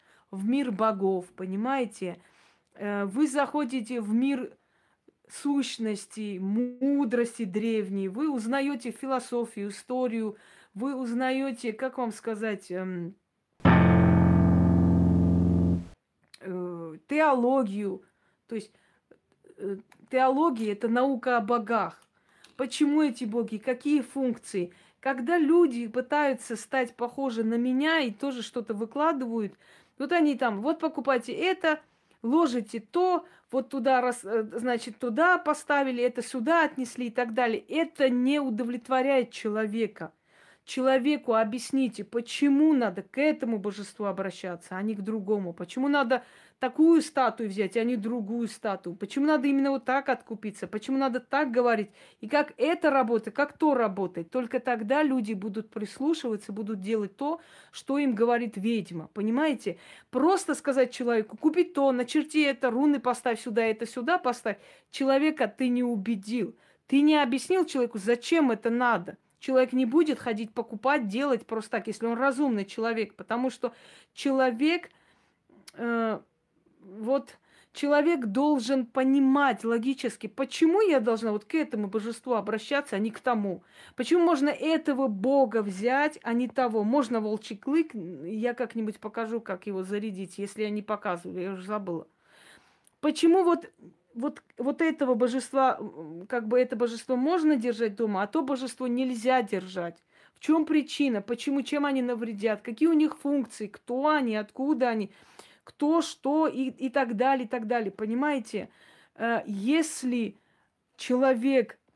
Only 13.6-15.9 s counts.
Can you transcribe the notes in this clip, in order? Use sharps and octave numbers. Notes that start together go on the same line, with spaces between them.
F2 A2 C3